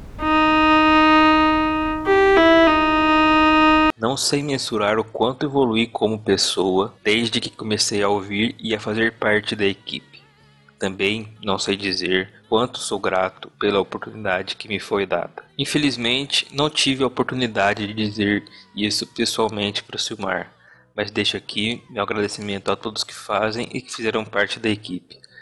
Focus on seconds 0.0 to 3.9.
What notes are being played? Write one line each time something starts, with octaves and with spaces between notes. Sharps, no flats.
D#4
G4
E4
D#4